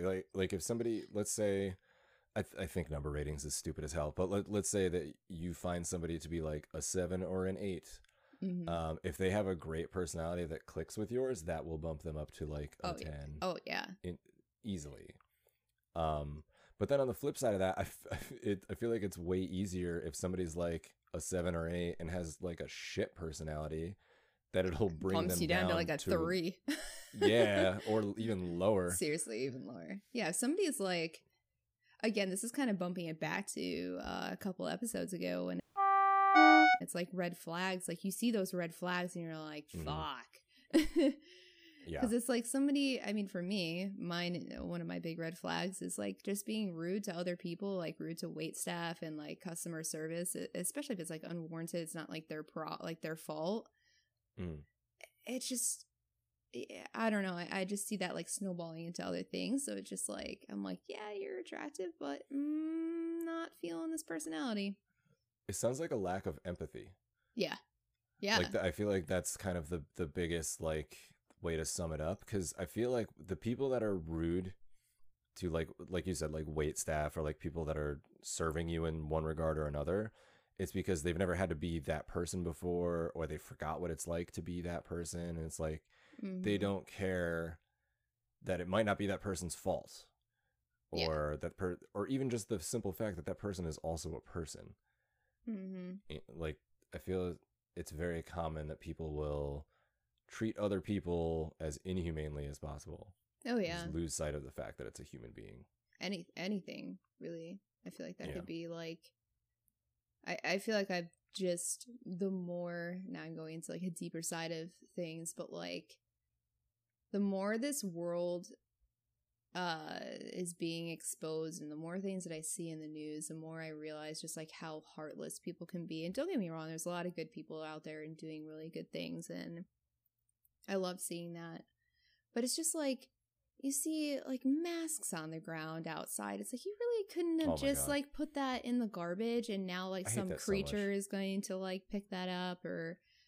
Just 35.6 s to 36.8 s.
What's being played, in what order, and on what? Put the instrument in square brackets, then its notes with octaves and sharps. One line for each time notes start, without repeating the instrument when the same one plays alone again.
[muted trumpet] G4
[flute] D#4 [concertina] F#5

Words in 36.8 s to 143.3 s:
it's like red flags. Like you see those red flags and you're like, Mhm. fuck. Yeah. Because it's like somebody, I mean, for me, mine, one of my big red flags is like just being rude to other people, like rude to wait staff and like customer service, especially if it's like unwarranted. It's not like their pro, like their fault. Mm. It's just, I don't know. I, I just see that like snowballing into other things. So it's just like, I'm like, yeah, you're attractive, but mm, not feeling this personality. It sounds like a lack of empathy. Yeah. Yeah. Like th- I feel like that's kind of the the biggest like way to sum it up because I feel like the people that are rude to like like you said like wait staff or like people that are serving you in one regard or another it's because they've never had to be that person before or they forgot what it's like to be that person and it's like they Mhm. don't care that it might not be that person's fault Yeah. or that per or even just the simple fact that that person is also a person Mhm. Eh, like i feel it's very common that people will treat other people as inhumanely as possible Oh, yeah. just lose sight of the fact that it's a human being any anything really i feel like that Yeah. could be like i i feel like i've just the more now i'm going into like a deeper side of things but like the more this world uh is being exposed and the more things that i see in the news the more i realize just like how heartless people can be and don't get me wrong there's a lot of good people out there and doing really good things and i love seeing that but it's just like you see like masks on the ground outside. It's like you really couldn't have Oh just God. like put that in the garbage and now like I some that so creature is going to like pick that up or